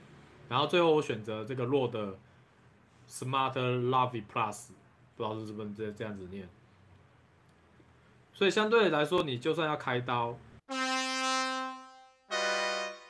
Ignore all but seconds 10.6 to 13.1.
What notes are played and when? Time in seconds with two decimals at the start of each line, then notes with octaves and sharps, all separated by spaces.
10.70 C4
12.30 G3 F4 F#4 B4 D#5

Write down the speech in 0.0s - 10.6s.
然后最后我选择这个 Rode Smart Lavi Plus，不知道是不是这这样子念，所以相对来说，你就算要开刀，